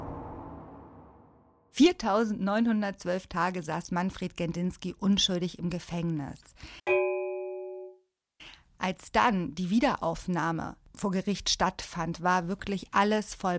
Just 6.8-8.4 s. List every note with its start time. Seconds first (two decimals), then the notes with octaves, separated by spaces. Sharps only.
6.87 F#4 D5 G#5 D7 D#7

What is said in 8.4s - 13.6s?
Als dann die Wiederaufnahme vor Gericht stattfand, war wirklich alles voll.